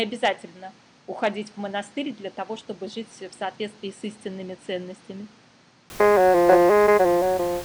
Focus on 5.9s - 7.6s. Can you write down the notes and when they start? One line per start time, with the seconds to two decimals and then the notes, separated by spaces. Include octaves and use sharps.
6.00 G#3
6.18 F#3
6.34 F3
6.48 F#3
6.52 F3
6.70 G#3
6.88 G#3
6.99 F#3
7.05 F3
7.22 F#3
7.39 F3